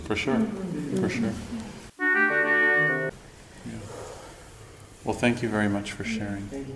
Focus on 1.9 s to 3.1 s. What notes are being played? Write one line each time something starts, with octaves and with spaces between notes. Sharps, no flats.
D4 F#4
A3 G4
D3 F#4
D4 F#4
D3
D#3
C3